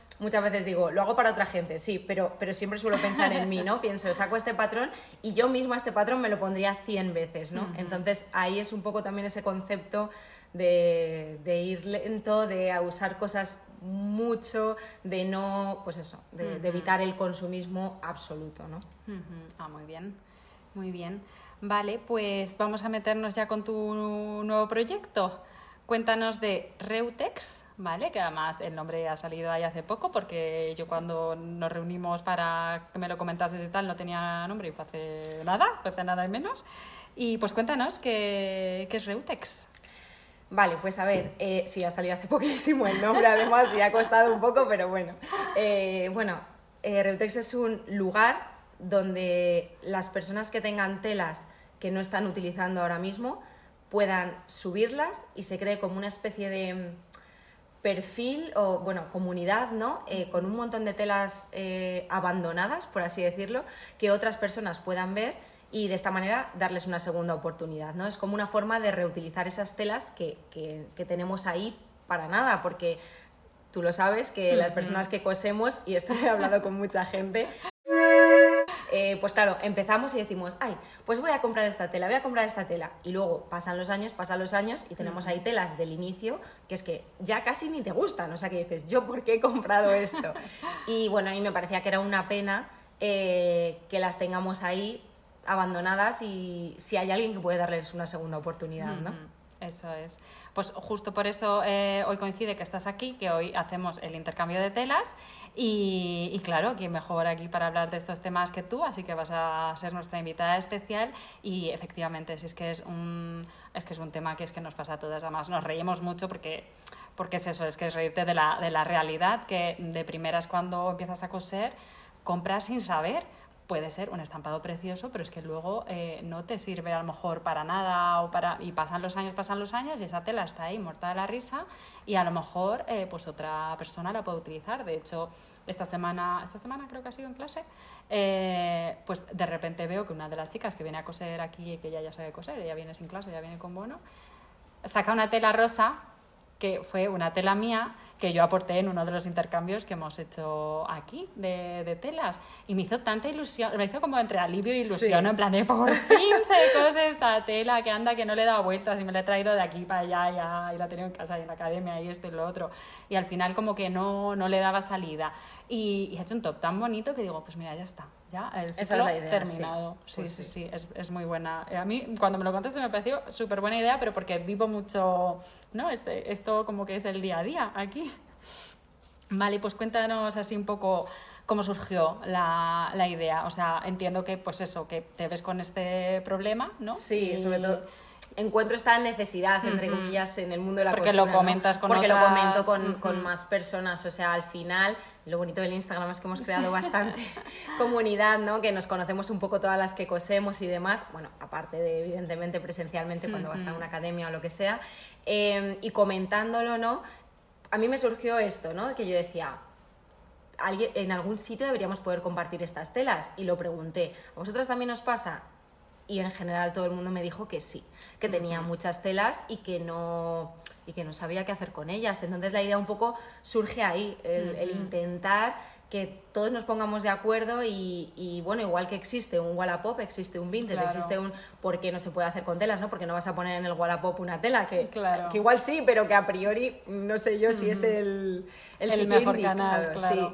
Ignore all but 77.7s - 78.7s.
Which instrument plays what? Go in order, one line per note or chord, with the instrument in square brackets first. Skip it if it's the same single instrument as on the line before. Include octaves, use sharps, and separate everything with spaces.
[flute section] E4 C#5